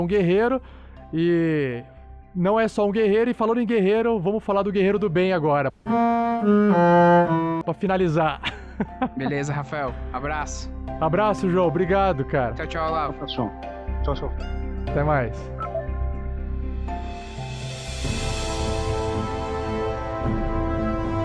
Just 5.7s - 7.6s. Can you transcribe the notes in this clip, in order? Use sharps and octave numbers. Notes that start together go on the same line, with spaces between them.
A#3
G#3
F3
E3